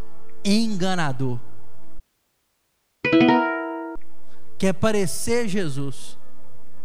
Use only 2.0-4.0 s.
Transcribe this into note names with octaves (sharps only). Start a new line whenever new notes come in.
B4
E4
B3
A#4